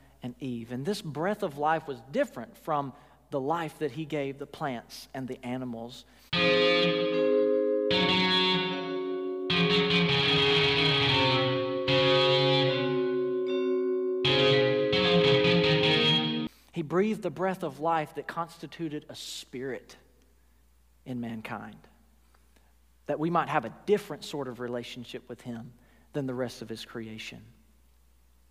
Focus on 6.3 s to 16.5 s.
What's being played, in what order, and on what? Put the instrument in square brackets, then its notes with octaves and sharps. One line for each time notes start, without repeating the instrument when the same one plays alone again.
[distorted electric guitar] F3 [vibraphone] C4 D#4 G#4 C5
[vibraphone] C4 D#4 G#4 C5
[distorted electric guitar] F#3 [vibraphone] C#4 F#4 C#5 F5
[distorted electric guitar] F#3
[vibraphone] C#4 F#4 C#5 F5
[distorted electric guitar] F3 [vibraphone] C#4 G#4 C#5 F#5
[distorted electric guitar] F#3
F3
C#3
D#3
[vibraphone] C#4 G#4 C#5 F#5
[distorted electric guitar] C#3
D#3
C#3
D#3
C#3
C#3
[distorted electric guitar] C3 [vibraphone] C#4 F#4 C5
[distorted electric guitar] C#3 [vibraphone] C#4 F#4 C5
[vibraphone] C4 F#4 C#5
C4 F#4 C#5
[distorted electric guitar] C#3 [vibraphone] C4 D#4 G#4 C5
[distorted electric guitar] F#3
[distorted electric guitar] F3 [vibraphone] C4 D#4 G#4 C5
[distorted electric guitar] C#3
F3
D#3
[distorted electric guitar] D#3 [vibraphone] A#3 D#4 A#4 F5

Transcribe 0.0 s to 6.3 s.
and Eve. And this breath of life was different from the life that he gave the plants and the animals